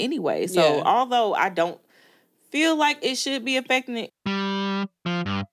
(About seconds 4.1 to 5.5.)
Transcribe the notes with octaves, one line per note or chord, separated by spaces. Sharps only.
G3
F3
G2